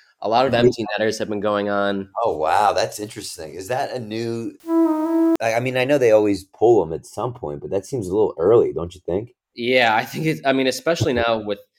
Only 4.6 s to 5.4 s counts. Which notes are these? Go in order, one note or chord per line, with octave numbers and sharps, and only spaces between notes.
E4
D#4
E4